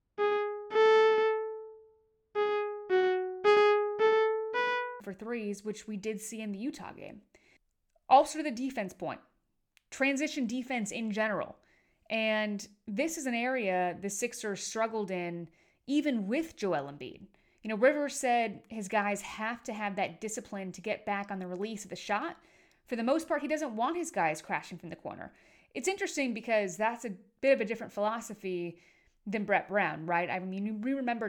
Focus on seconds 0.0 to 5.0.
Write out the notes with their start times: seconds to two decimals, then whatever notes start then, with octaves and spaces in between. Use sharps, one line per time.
0.19 G#4
0.73 A4
2.36 G#4
2.90 F#4
3.45 G#4
4.00 A4
4.55 B4